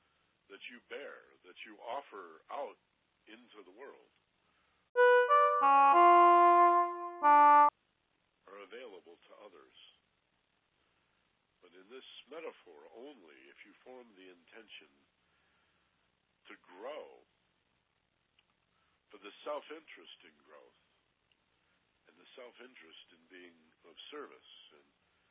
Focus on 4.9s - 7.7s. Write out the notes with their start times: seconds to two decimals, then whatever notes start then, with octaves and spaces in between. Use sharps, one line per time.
4.97 B4
5.29 D5
5.62 C#4
5.93 F4
7.23 D4